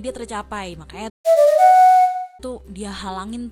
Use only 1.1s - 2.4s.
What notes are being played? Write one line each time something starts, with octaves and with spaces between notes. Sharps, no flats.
E5
D5
D#5
F#5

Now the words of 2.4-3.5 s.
tuh dia halangin